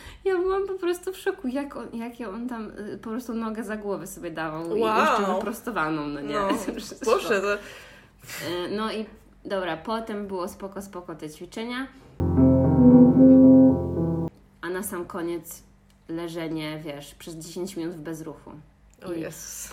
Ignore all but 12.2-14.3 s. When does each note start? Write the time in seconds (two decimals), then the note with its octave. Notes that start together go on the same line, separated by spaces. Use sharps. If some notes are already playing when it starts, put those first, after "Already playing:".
Already playing: F1 F2 D#3
12.37 C3 C4
12.64 D#3
12.77 B3
12.90 F2
13.16 G#3 C4
13.43 C3
13.69 F2
13.96 E3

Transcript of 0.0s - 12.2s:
ja byłam po prostu w szoku, jak on, jak on tam y, po prostu nogę za głowę sobie dawał i Wow. jeszcze wyprostowaną, no nie? No, szok. to... Y, No i dobra, potem było spoko, spoko te ćwiczenia,